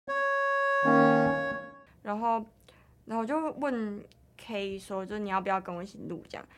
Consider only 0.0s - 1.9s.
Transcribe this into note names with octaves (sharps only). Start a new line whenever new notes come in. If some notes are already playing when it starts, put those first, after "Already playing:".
C#5
D#3 A#3 C#4